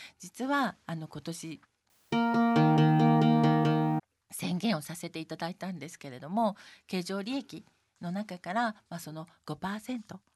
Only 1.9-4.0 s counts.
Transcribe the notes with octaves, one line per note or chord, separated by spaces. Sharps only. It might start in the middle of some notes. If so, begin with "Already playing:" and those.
A#3 A#4
A#3
D#3
D#3
A#3
A#3
D#3
D#3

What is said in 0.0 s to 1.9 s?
実はあの今年